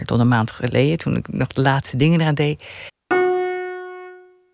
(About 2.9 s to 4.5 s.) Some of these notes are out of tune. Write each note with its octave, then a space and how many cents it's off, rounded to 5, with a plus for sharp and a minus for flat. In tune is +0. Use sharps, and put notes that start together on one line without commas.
F#4 -25